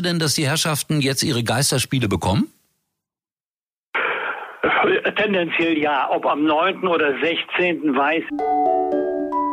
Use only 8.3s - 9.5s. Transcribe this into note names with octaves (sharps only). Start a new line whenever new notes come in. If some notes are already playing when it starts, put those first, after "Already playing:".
Already playing: D4
A4 F#5
F#4 E5
D4 D5
D4
B5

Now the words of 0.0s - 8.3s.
denn, dass die Herrschaften jetzt ihre Geisterspiele bekommen? Tendenziell ja. Ob am 9. oder 16. weiß